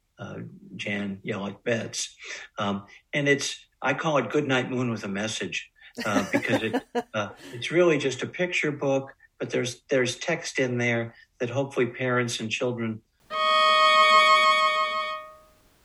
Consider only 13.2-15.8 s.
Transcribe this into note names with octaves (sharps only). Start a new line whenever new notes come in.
D#5 C#6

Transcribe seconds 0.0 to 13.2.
uh Jan Yellick Betts, um, and it's I call it Good Night Moon with a message uh, because it, uh, it's really just a picture book but there's there's text in there that hopefully parents and children